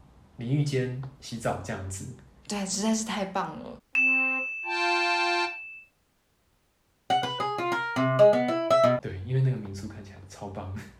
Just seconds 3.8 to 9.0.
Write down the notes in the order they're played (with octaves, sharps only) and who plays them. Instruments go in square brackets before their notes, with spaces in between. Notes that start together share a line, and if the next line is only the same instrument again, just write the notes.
[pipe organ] C4 [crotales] E7
[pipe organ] F4 G5 A5
[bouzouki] F#5
B4
G#4
F4
A#4
C3
G#3
B3
E4
E5
B2